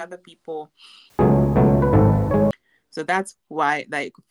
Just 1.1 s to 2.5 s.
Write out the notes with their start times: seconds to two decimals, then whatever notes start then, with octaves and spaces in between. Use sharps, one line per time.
1.19 C#2 B2 F#3 A3 G#4
1.56 C#2 B2 F#3 A3
1.82 B4
1.93 G#1 G#2 G#3 A4
2.31 G#3 C#5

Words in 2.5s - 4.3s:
so that's why like